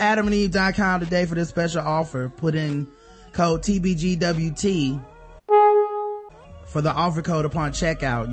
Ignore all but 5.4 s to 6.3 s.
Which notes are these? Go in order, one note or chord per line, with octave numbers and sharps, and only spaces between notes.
G#4